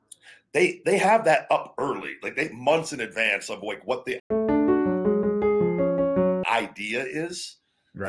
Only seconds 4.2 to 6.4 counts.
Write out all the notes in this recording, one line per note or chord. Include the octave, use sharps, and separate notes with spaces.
A3
D4
F#4
F#3
G#3
G#3
G#4
F3
C#4
C#4
F#3